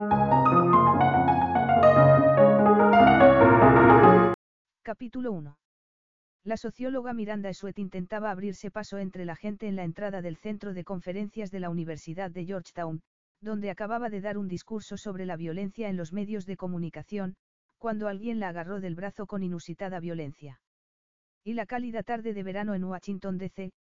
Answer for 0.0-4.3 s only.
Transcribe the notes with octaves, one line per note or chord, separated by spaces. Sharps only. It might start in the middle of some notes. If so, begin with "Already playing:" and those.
Already playing: G#3
C#2 G#5
C3 A#5
D#6
F3
D#6
F#1 C6
G#5
C#3
F#5
F2 F#5
G#5
F2
G#5
F#1 F#5
F5
F#1
D#5
C#3
C#3
G#3 C#5
G#3
G#4
G#3 A#4
F5
C2
F#5
C2 C#5
A#2 A#4
C2 G#4
A#4
A#2
G#4
F#3 G#4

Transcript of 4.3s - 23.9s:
Capítulo 1. La socióloga Miranda Esuet intentaba abrirse paso entre la gente en la entrada del centro de conferencias de la Universidad de Georgetown, donde acababa de dar un discurso sobre la violencia en los medios de comunicación, cuando alguien la agarró del brazo con inusitada violencia. Y la cálida tarde de verano en Washington DC,